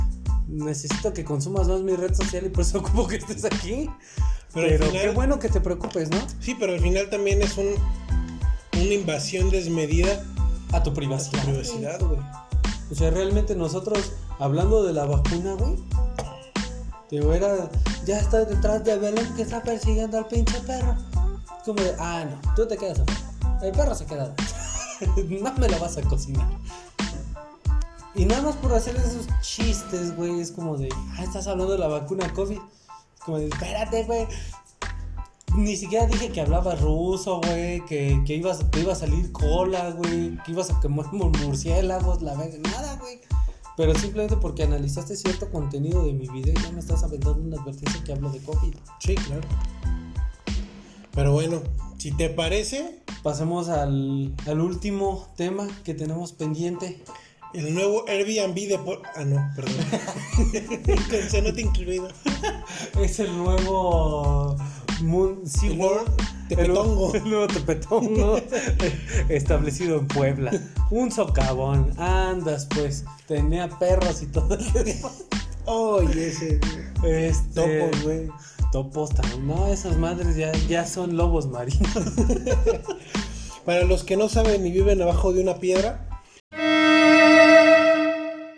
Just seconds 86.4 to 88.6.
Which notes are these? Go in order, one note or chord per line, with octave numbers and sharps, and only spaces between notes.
D#4 E5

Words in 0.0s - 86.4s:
necesito que consumas más mi red social y por eso ocupo que estés aquí. Pero, qué bueno que te preocupes, ¿no? Sí, pero al final también es un, una invasión desmedida a tu privacidad. A tu privacidad, güey. O sea, realmente nosotros, hablando de la vacuna, güey, te era, ya está detrás de Belén que está persiguiendo al pinche perro. Como de, ah, no, tú te quedas afuera. El perro se queda. no me lo vas a cocinar. Y nada más por hacer esos chistes, güey, es como de, ah, estás hablando de la vacuna COVID. Es como de, espérate, güey. Ni siquiera dije que hablaba ruso, güey, que, que, ibas, iba a salir cola, güey, que ibas a quemar murciélagos, la verga, nada, güey. Pero simplemente porque analizaste cierto contenido de mi video ya me estás aventando una advertencia que hablo de COVID. Sí, claro. Pero bueno, si te parece, Pasemos al, al último tema que tenemos pendiente. el nuevo Airbnb de... por- Ah, no, perdón. Con cenote incluido. Es el nuevo Moon El nuevo Tepetongo. El, nuevo Tepetongo. establecido en Puebla. Un socavón. Andas, pues. Tenía perros y todo. Oye, ese... Este, Topos, güey. Topos. No, esas madres ya, ya son lobos marinos. Para los que no saben y viven abajo de una piedra,